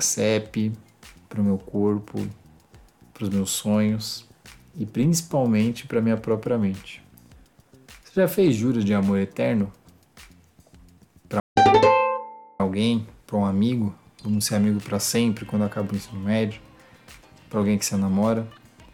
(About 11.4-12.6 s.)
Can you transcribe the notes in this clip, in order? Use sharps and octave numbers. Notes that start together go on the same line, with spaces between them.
G5
G4
A4
C5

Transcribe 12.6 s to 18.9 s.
alguém, para um amigo, vamos ser amigo para sempre quando acaba o ensino médio, para alguém que você namora.